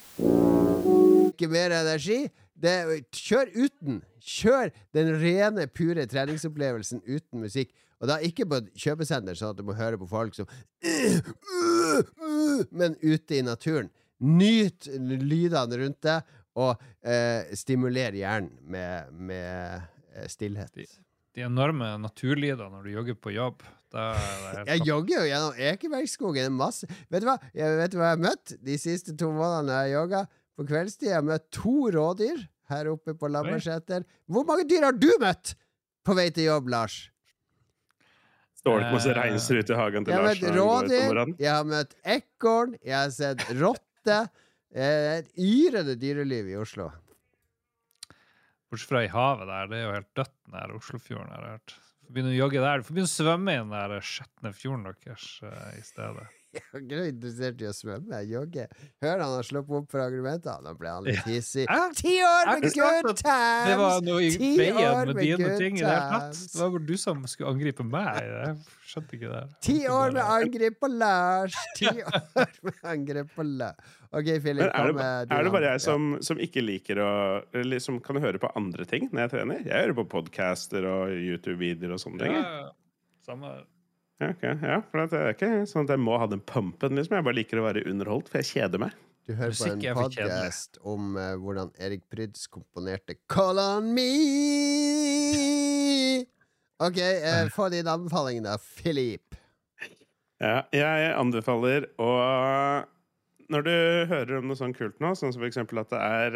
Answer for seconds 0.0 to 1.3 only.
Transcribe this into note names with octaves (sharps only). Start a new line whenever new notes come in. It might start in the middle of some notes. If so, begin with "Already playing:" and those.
A#1 F#2
F#3 G#3 D#4 F#4